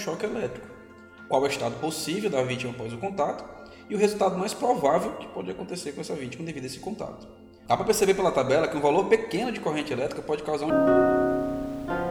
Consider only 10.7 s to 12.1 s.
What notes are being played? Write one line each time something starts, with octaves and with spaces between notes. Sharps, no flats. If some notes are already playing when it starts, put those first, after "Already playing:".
Already playing: C#3 F3 B3 D#4
F#4
F3 B3 F4